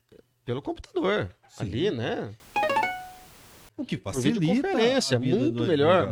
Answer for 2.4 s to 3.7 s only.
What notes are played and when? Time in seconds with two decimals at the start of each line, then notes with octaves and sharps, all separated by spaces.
2.56 G#5
2.63 D#5
2.69 C#5
2.76 A5
2.83 F#5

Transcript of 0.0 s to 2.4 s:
pelo computador. Sim. Ali, né?